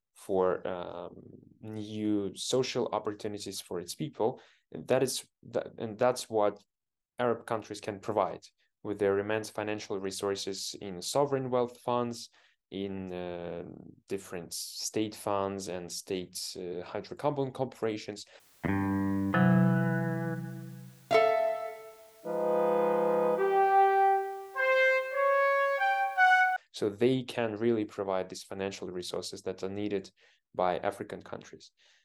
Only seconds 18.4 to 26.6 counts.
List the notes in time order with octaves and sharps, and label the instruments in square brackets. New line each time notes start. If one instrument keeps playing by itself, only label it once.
[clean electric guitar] E2 G2
[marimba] C3 F#3 [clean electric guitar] E3
[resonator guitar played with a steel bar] A4 E5 F5
[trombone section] F3 G#3 D#4 B4
G4
[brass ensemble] C5
C#5
G5
F#5